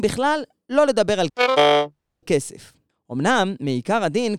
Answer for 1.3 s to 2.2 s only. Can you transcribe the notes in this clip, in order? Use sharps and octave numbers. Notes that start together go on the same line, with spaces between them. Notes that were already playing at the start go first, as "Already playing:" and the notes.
B3
C4
D3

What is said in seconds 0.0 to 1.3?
בכלל לא לדבר על